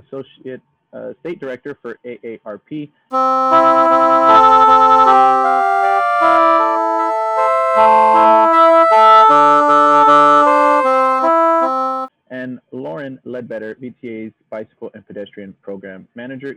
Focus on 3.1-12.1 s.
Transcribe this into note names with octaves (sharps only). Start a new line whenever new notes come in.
C4
E4
C4
A4
C4
G4
F5
D5
E4
A4
E5
C5
A3
E4
E5
A4
D4
A4
D4
C5
C4
E4
C4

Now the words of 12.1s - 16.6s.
and Lauren Ledbetter, VTA's Bicycle and Pedestrian Program Manager.